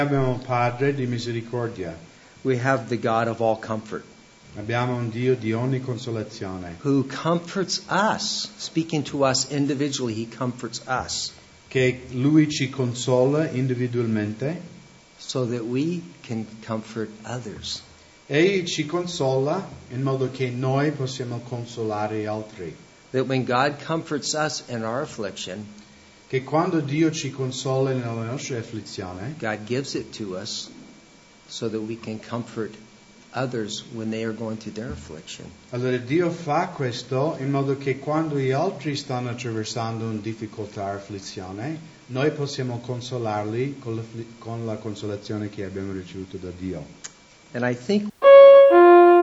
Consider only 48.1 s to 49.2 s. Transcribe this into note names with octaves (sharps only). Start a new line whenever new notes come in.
C#5
F4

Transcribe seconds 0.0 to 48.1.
abbiamo un Padre di misericordia, We have the God of all comfort abbiamo un Dio di ogni consolazione, who comforts us. Speaking to us individually, He comforts us che Lui ci consola individualmente, so that we can comfort others. Egli ci consola in modo che noi possiamo consolare altri. That when God comforts us in our affliction, Che quando Dio ci consola nella nostra afflizione, God gives it to us so that we can comfort others when they are going through their affliction. allora Dio fa questo in modo che quando gli altri stanno attraversando una difficoltà o afflizione, noi possiamo consolarli con la, con la consolazione che abbiamo ricevuto da Dio. And I think